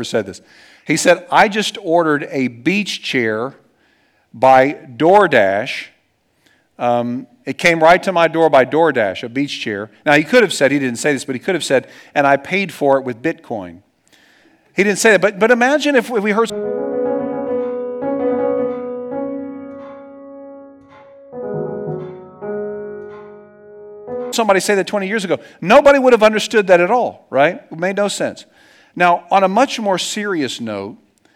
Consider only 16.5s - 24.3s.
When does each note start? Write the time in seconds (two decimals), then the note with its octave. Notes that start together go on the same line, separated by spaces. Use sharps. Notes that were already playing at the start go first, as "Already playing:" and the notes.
Already playing: G#3
16.64 B3
16.77 C#4
16.91 B3
17.05 C#4
17.19 B3
17.32 C#4
17.47 B3
18.02 C#4
18.19 B3
18.30 B3
18.38 C#4
18.57 B3
19.11 C#4
21.33 B3
21.43 G#3
21.54 F#3
21.65 G#3
21.87 F#3
22.42 G#3
24.07 B3